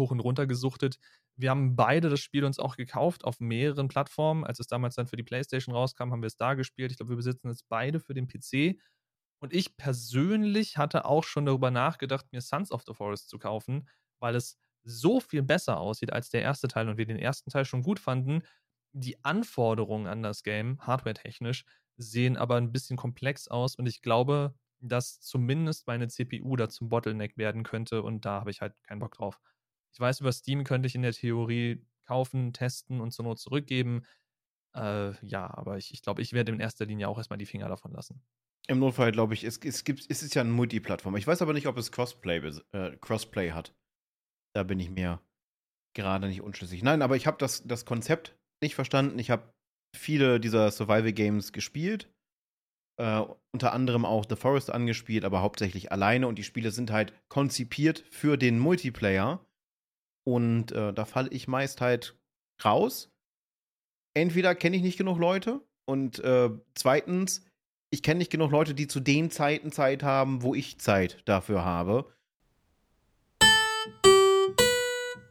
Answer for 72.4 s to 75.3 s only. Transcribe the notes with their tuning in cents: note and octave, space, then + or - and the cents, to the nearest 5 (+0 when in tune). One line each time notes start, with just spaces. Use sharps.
A4 -5
G4 -25
B4 -10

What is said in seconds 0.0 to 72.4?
hoch und runter gesuchtet. Wir haben beide das Spiel uns auch gekauft auf mehreren Plattformen. Als es damals dann für die PlayStation rauskam, haben wir es da gespielt. Ich glaube, wir besitzen es beide für den PC. Und ich persönlich hatte auch schon darüber nachgedacht, mir Sons of the Forest zu kaufen, weil es so viel besser aussieht als der erste Teil und wir den ersten Teil schon gut fanden. Die Anforderungen an das Game, hardware-technisch, sehen aber ein bisschen komplex aus und ich glaube, dass zumindest meine CPU da zum Bottleneck werden könnte und da habe ich halt keinen Bock drauf. Ich weiß, über Steam könnte ich in der Theorie kaufen, testen und zur Not zurückgeben. Äh, ja, aber ich, ich glaube, ich werde in erster Linie auch erstmal die Finger davon lassen. Im Notfall, glaube ich, es, es, gibt, es ist ja ein Multiplattform. Ich weiß aber nicht, ob es Crossplay, äh, Crossplay hat. Da bin ich mir gerade nicht unschlüssig. Nein, aber ich habe das, das Konzept nicht verstanden. Ich habe viele dieser Survival-Games gespielt. Äh, unter anderem auch The Forest angespielt, aber hauptsächlich alleine. Und die Spiele sind halt konzipiert für den Multiplayer. Und äh, da falle ich meist halt raus. Entweder kenne ich nicht genug Leute und äh, zweitens, ich kenne nicht genug Leute, die zu den Zeiten Zeit haben, wo ich Zeit dafür habe.